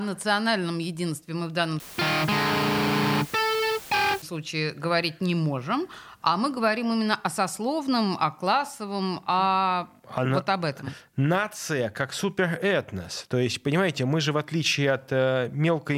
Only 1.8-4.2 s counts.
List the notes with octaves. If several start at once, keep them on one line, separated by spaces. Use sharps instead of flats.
D#3 F4
D3 G#3
A4
G4 G#5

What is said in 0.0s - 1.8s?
национальном единстве мы в данном